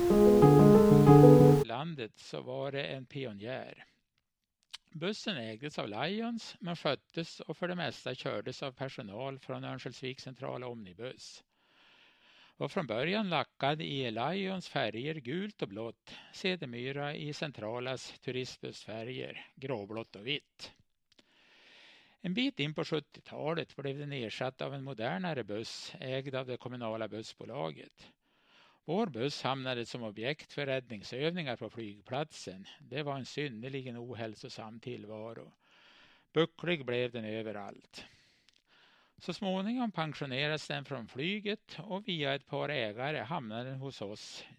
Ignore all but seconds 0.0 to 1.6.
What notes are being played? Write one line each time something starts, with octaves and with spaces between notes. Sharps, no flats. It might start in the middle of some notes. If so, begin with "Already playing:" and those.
Already playing: F4
G#3 G#4
B3
D3 G#4
G#3
G#3 A4
D3
D3 G#4
B3
D3